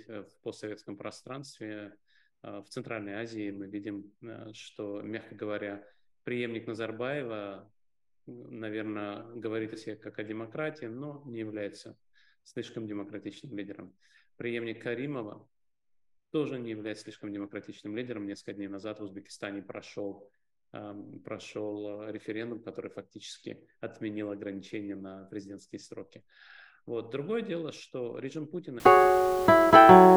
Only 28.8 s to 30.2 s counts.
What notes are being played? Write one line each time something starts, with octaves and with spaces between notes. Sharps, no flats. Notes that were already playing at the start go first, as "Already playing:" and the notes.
F#4 G#4 C#5
E4
E4 A4 G5
F#3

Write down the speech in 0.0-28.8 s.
э, в постсоветском пространстве, в Центральной Азии мы видим, что, мягко говоря, преемник Назарбаева, наверное, говорит о себе как о демократии, но не является слишком демократичным лидером. Преемник Каримова тоже не является слишком демократичным лидером. Несколько дней назад в Узбекистане прошел, прошел э, референдум, который фактически отменил ограничения на президентские сроки. Вот. Другое дело, что режим Путина–